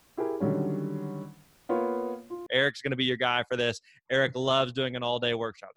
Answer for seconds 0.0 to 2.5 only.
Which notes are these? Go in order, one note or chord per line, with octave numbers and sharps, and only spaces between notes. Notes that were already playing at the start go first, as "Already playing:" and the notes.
E4 G4 G#4 A#4
D3 D#3 F#3 G3 C#4
A#3 B3 F4 A#4 C#5
F4